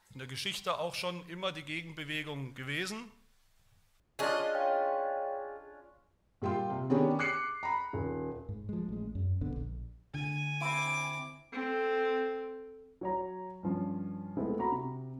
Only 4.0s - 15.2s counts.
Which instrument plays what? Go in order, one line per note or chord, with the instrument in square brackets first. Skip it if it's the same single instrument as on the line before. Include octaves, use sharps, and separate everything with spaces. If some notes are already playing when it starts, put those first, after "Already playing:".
[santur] C#4 D4 F4 [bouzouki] G#4 D#5
[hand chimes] C#5 F5 G5
[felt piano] A#2 G3 F4 G5 C6
C3
D#3 B3 C#4 D4 G4 G#4
D6 F#6 C7 C#7
A#5 B5
D#1
[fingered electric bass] G#2
F3 G#3
A1 G#3
F#2
D#1 A#1 D3 B3
A#1
[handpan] D3 [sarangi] G#5
[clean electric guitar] C4 E4 [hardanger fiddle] D6
[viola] C4 A4
[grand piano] F#3 C#5 A#5
G2 F3 C#4
G#3 A3 B3 C4 E4
F#4 A#5 B5
C3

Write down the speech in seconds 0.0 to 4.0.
in der Geschichte auch schon immer die Gegenbewegung gewesen.